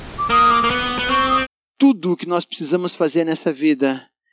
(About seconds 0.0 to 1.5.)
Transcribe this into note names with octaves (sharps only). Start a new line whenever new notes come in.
D6
A#3 D#6
D6
A#3
B3
B3
C4 C#6
D#6